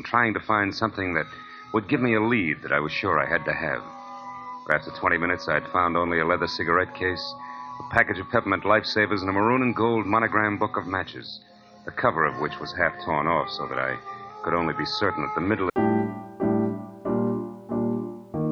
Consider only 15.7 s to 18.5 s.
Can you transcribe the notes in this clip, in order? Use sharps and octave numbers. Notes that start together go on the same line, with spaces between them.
A2 G3 D4 G4
A2 G3 D4 G4
A#2 G3 D4 F4
A#2 G3 D4 F4
D#3 A#3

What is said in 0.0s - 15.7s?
trying to find something that would give me a lead that I was sure I had to have. After 20 minutes, I'd found only a leather cigarette case, a package of peppermint lifesavers, and a maroon and gold monogram book of matches, the cover of which was half torn off so that I could only be certain that the middle